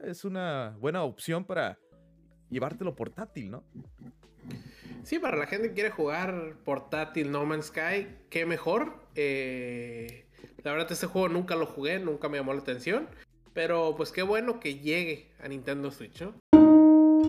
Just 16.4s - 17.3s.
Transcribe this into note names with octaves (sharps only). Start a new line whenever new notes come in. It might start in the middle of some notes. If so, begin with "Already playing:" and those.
D#4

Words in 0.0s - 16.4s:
Es una buena opción para llevártelo portátil, ¿no? Sí, para la gente que quiere jugar portátil No Man's Sky, qué mejor. Eh, la verdad, este juego nunca lo jugué, nunca me llamó la atención. Pero pues qué bueno que llegue a Nintendo Switch, ¿no?